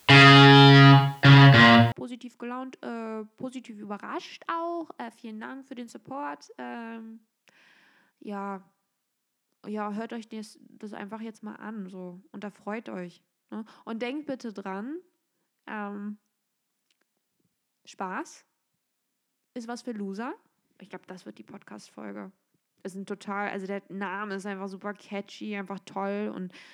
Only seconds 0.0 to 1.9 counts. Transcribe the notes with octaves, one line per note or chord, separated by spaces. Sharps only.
C#3
C#3
A#2